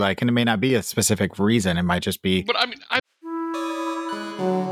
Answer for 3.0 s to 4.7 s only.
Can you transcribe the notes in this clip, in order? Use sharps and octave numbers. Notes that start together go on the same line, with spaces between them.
E4
C#5 D5 D#6
G#3 F#6
D3 F#3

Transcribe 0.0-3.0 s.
like, and it may not be a specific reason. It might just be But I mean, I,